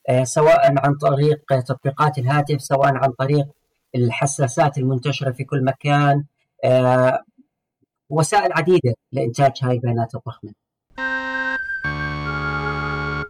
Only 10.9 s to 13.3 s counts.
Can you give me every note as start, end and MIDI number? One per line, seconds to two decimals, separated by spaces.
10.98 11.56 60
10.98 11.56 82
10.98 12.12 91
11.84 13.22 38
11.84 13.22 85
12.25 13.23 68
12.25 13.23 89